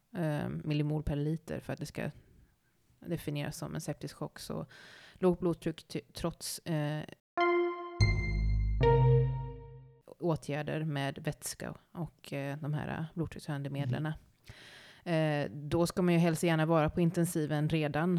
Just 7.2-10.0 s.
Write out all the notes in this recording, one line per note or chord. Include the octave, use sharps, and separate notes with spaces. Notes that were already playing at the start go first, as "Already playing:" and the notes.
F4 C6
G#1 C7
C3 A#4